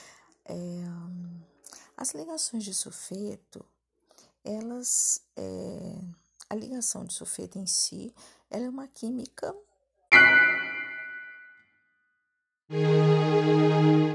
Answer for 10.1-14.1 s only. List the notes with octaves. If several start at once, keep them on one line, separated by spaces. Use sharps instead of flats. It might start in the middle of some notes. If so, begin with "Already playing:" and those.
F#6 B6 C7 D7
D#3 G#4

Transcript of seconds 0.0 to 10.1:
É, as ligações de sulfeto, elas, é, a ligação de sulfeto em si, ela é uma química